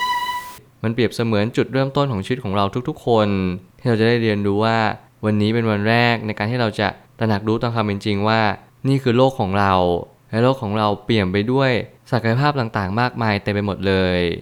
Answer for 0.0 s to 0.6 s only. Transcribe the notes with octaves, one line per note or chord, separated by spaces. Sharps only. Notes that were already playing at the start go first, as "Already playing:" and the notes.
Already playing: B5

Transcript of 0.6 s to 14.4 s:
มันเปรียบเสมือนจุดเริ่มต้นของชีวิตของเราทุกๆ คนที่เราจะได้เรียนรู้ว่าวันนี้เป็นวันแรกในการที่เราจะตระหนักรู้ตามความเป็นจริงว่านี่คือโลกของเราและโลกของเราเปลี่ยนไปด้วยศักยภาพต่างๆ มากมายเต็มไปหมดเลย